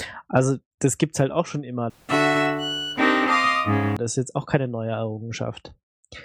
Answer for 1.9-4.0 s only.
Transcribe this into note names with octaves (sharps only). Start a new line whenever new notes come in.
D3 F#4 E5 E6
F#6
C4 D4 D#4 G4 A4 A#4
D#5 F5 C6 D6 D#6
G#2 C#3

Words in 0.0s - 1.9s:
Also das gibt's halt auch schon immer.